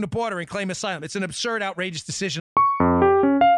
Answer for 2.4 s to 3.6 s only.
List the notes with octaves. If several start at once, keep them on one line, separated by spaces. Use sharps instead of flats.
C#6
F2
G4
C#4
F5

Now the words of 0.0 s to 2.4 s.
the border and claim asylum. It's an absurd, outrageous decision.